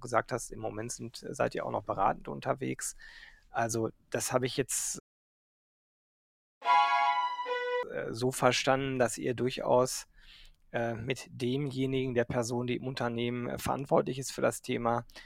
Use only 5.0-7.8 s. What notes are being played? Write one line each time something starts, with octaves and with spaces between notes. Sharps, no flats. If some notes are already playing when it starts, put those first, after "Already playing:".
F5 G#5 B5 C#6
B5
B4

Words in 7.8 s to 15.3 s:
äh, so verstanden, dass ihr durchaus äh, mit demjenigen, der Person, die im Unternehmen äh, verantwortlich ist für das Thema,